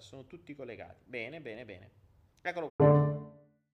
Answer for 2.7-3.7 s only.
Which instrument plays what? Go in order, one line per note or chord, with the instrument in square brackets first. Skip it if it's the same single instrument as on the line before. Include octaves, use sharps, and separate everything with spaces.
[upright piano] D3 A3 D4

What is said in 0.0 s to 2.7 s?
sono tutti collegati. Bene, bene, bene. Eccolo